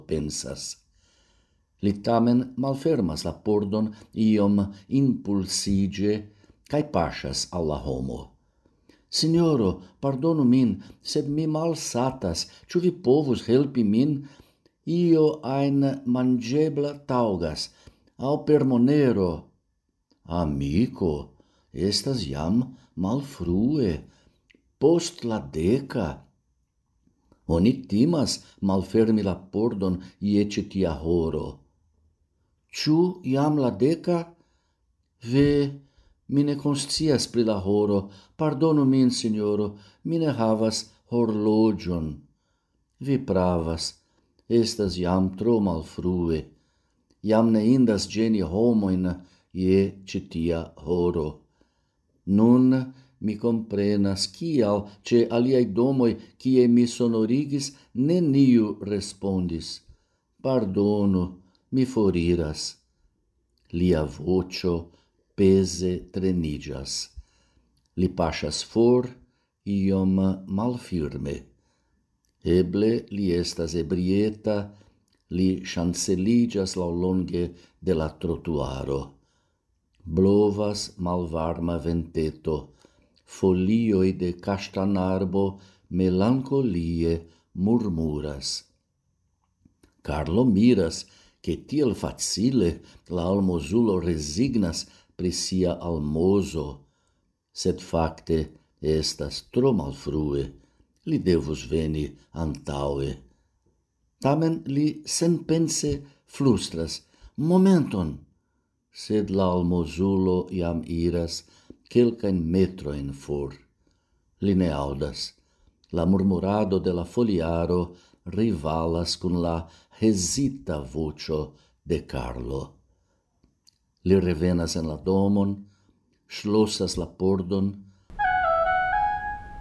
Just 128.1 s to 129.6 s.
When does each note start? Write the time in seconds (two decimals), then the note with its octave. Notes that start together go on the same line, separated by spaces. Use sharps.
128.19 G#5
128.24 F#5
128.44 E5
128.65 F#5
128.93 G#5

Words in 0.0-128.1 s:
pensas. Li tamen malfermas la pordon iom impulsige, cae pasas alla homo. Signoro, pardonu min, sed mi malsatas, ciu vi povus helpi min? Io ein mangebla taugas, au per monero. Amico, estas jam malfrue, post la deca. Oni timas malfermi la pordon iece tia horo. Ciu jam la deca? Ve... Mi ne conscias pri la horo, pardonu min, signoro, mi ne havas horlogion. Vi pravas, estas jam tro malfrue. Jam ne indas geni homoin je citia horo. Nun mi comprenas kial ce aliai domoi kie mi sonorigis neniu respondis. Pardonu, mi foriras. Lia vocio, pese trenigas. Li pasas for, iom malfirme. Eble li estas ebrieta, li chanceligas laulonge de la trotuaro. Blovas malvarma venteto, folioi de castanarbo melancolie murmuras. Carlo miras che tiel facile la almozulo resignas pri sia almozo, sed facte estas tro malfrue, li devus veni antaue. Tamen li senpense flustras, momenton, sed la almozulo iam iras quelcain metroin for. Li ne audas, la murmurado de la foliaro rivalas cun la hesita vocio de Carlo. Li revenas en la domon, schlossas la pordon,